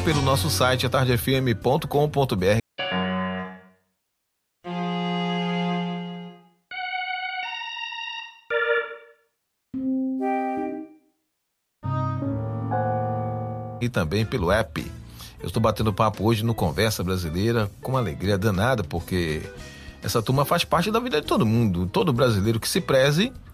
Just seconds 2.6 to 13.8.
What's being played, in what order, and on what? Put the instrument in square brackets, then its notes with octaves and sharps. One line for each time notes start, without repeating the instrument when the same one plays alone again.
[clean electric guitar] C#5 D5 F#5
[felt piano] F#2
[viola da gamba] F3 G#4
[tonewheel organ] F#5
A#5
A#4 D5
[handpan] C4
[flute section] G4 D#5
[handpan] D#4
[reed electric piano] G2 C3 [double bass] D#4
[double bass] D#2 A2 [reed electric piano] C#4
[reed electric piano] C5 F#5 G#5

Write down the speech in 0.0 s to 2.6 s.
pelo nosso site atardefm.com.br